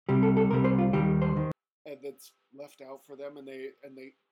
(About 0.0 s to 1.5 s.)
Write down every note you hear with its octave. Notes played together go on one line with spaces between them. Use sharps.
C2 C3 G3 G4
A4
A4
C2 C3 G3 A#4
C5
F4
D#2 D#3 G3 G4
C5
D#3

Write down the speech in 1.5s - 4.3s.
uh, that's left out for them, and they and they